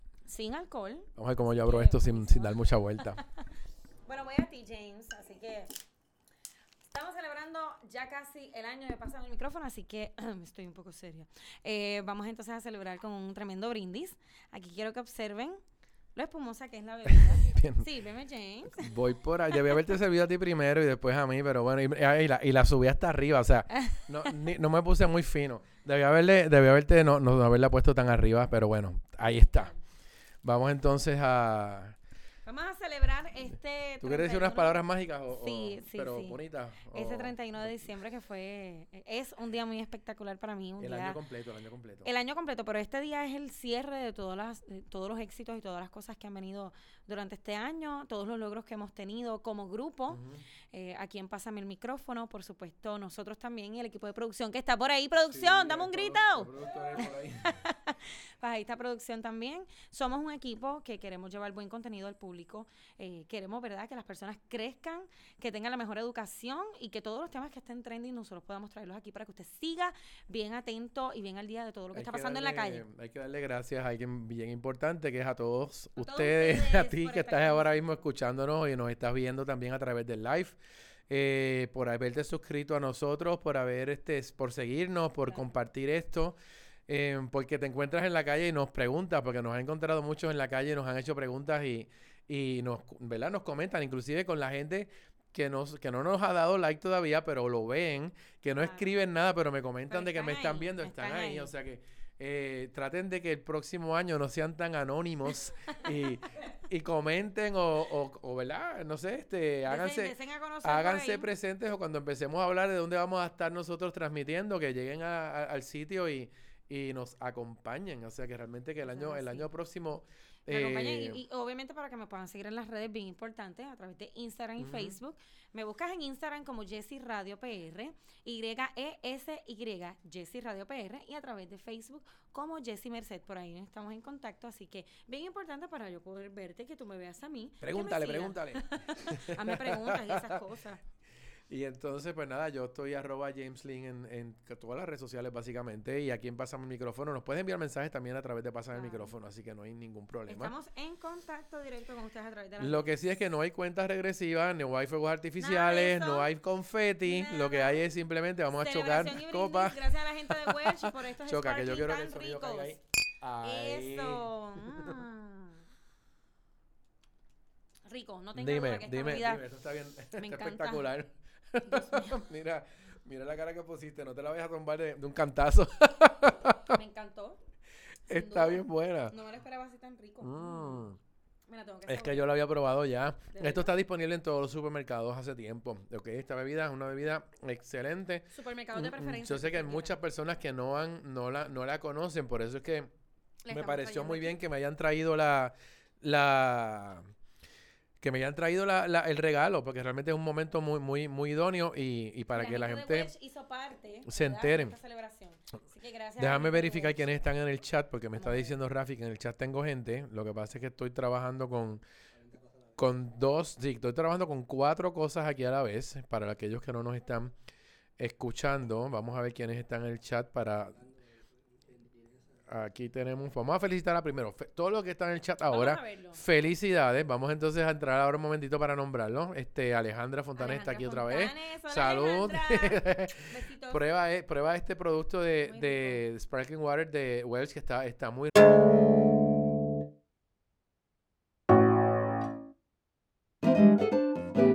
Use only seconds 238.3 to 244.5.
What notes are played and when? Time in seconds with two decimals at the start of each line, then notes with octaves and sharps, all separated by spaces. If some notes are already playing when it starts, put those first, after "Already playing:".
238.36 D2 G#3
241.49 A1 F#4
243.43 D3 E3 A#3 C4
243.55 E3 G3 G#3 D4 D#5
243.78 G#4 A4 D5 F5 F#5
243.91 D4 C5 A5
244.15 F2
244.35 A2 C#3 E3 B3 E4 G4